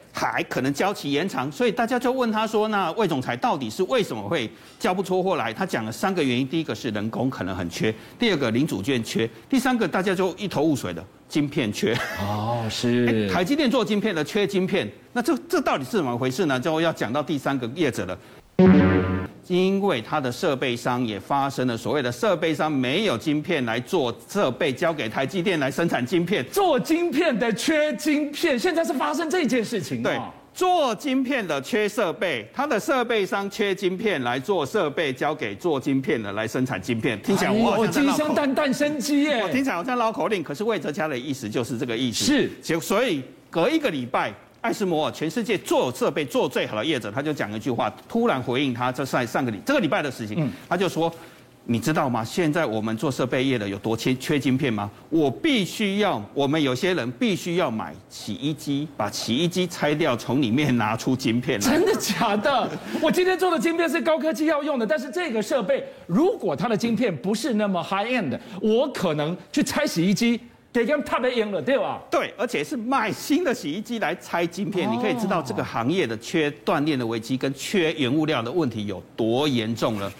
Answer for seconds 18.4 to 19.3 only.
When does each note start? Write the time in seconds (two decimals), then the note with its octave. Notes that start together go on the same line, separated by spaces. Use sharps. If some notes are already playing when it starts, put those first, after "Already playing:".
18.59 F#3
18.66 F#2
18.73 D3
18.81 F#2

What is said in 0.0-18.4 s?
还可能交期延长，所以大家就问他说：“那魏总裁到底是为什么会交不出货来？”他讲了三个原因：第一个是人工可能很缺；第二个零组件缺；第三个大家就一头雾水的晶片缺。哦，是。台积电做晶片的缺晶片，那这这到底是怎么回事呢？就要讲到第三个业者了，